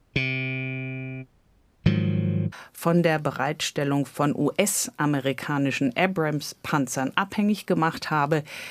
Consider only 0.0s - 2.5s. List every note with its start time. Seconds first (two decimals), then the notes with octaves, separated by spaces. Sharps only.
0.16 C3
1.86 G#2 D#3 F3 F#3